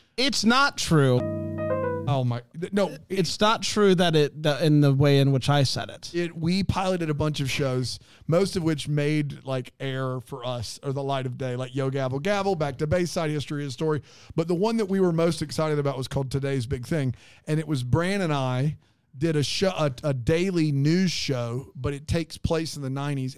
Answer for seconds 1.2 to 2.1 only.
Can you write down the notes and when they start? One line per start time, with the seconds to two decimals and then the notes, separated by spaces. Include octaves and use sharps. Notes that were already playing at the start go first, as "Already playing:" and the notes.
Already playing: G2 D#3 A3 E4 D#5
1.58 D#5
1.70 C5
1.83 B4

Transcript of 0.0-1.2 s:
It's not true.